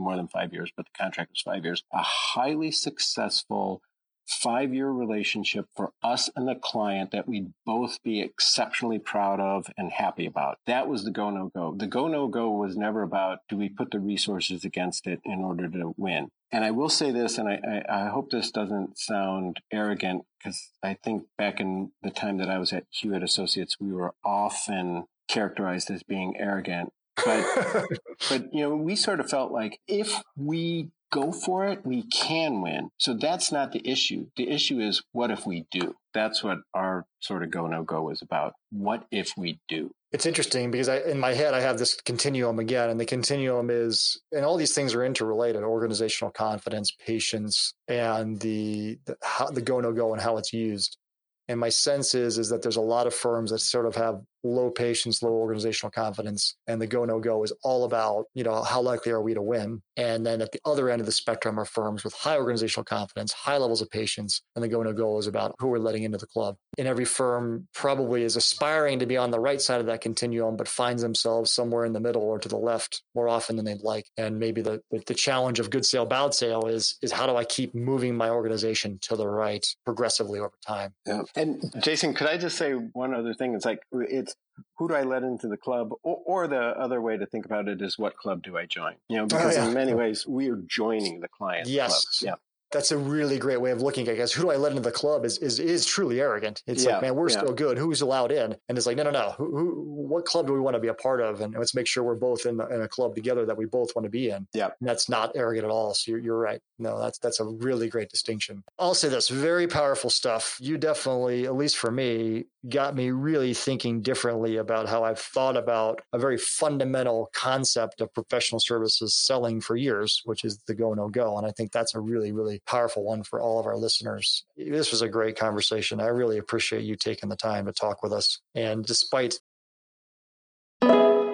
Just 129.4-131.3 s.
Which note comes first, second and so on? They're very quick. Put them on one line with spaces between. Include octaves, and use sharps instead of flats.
B3 D5 E5 G#4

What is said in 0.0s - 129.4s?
more than five years, but the contract was five years, a highly successful five year relationship for us and the client that we'd both be exceptionally proud of and happy about. That was the go no go. The go no go was never about do we put the resources against it in order to win. And I will say this, and I, I, I hope this doesn't sound arrogant, because I think back in the time that I was at Hewitt Associates, we were often characterized as being arrogant. But, but, you know, we sort of felt like if we go for it, we can win. So that's not the issue. The issue is what if we do? That's what our sort of go no go is about. What if we do? It's interesting because I, in my head, I have this continuum again, and the continuum is, and all these things are interrelated: organizational confidence, patience, and the the, how, the go no go and how it's used. And my sense is is that there's a lot of firms that sort of have low patience, low organizational confidence. And the go no go is all about, you know, how likely are we to win? And then at the other end of the spectrum are firms with high organizational confidence, high levels of patience. And the go no go is about who we're letting into the club. And every firm probably is aspiring to be on the right side of that continuum, but finds themselves somewhere in the middle or to the left more often than they'd like. And maybe the, the challenge of good sale, bad sale is, is how do I keep moving my organization to the right progressively over time? Yeah. And Jason, could I just say one other thing? It's like, it's who do I let into the club? Or, or, the other way to think about it is what club do I join? You know, oh, because oh, yeah. in many ways we are joining the client. Yes. Club. Yeah that's a really great way of looking at it. Guys, who do I let into the club is is is truly arrogant. It's yeah, like, man, we're yeah. still good. Who's allowed in? And it's like, no, no, no. Who, who, what club do we want to be a part of? And let's make sure we're both in, the, in a club together that we both want to be in. Yeah, and that's not arrogant at all. So you're, you're right. No, that's that's a really great distinction. I'll say this: very powerful stuff. You definitely, at least for me, got me really thinking differently about how I've thought about a very fundamental concept of professional services selling for years, which is the go no go. And I think that's a really, really powerful one for all of our listeners. This was a great conversation. I really appreciate you taking the time to talk with us. And despite